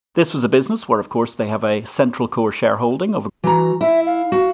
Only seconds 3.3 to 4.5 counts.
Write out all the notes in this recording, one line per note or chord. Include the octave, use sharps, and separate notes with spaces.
E3 F#4 A#5
E4 E5
F5
F#4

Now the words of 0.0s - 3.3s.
This was a business where, of course, they have a central core shareholding of a